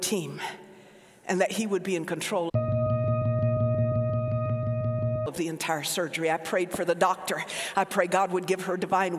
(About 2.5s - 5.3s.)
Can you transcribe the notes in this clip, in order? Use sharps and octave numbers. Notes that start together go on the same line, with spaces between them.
A#2 D#5
A#2
A#2
A#2
A#2
A#2
A#2
A#2
A#2
A#2
A#2
A#2
A#2
A#2
A#2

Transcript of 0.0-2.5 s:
team and that he would be in control